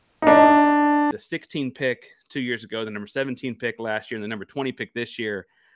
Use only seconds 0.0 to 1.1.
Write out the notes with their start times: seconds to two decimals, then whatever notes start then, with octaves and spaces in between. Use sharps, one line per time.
0.22 D#4
0.27 D4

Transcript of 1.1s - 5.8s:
the 16 pick two years ago, the number 17 pick last year, and the number 20 pick this year.